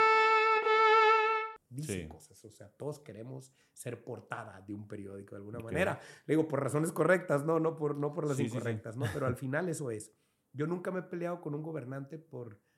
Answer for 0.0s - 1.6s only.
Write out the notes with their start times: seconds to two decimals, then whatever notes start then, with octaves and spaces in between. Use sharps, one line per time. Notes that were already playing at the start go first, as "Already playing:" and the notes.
Already playing: A4
0.65 A4